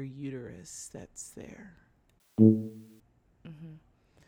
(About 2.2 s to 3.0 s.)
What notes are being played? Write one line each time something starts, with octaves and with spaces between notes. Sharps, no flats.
A2